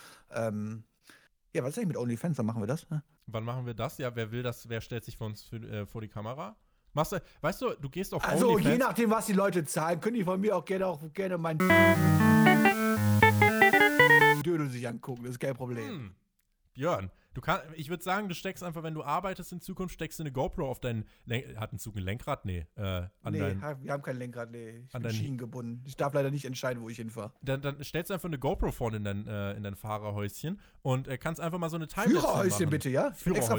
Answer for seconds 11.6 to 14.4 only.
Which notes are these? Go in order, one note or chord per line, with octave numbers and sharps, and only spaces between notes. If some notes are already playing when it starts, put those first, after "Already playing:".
Already playing: F#3
G2 E4
D#3
A3
D4 F#4
G4
A3
G#2
G#2 A4
G#4
A3
G4
D4 G4
G#4
D3 B4
A#4
A4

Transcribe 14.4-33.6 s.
Dödel sich angucken. Das ist kein Problem. Hm. Björn, du kannst, ich würde sagen, du steckst einfach, wenn du arbeitest in Zukunft, steckst du eine GoPro auf dein, Len hat ein Zug ein Lenkrad? Nee, äh, an nee, dein, wir haben kein Lenkrad, nee. Ich an bin Schienen gebunden. Ich darf leider nicht entscheiden, wo ich hinfahre. Dann, dann stellst du einfach eine GoPro vorne in dein, äh, in dein Fahrerhäuschen und äh, kannst einfach mal so eine Timelapse Führerhäuschen machen. bitte, ja? Führerhäuschen.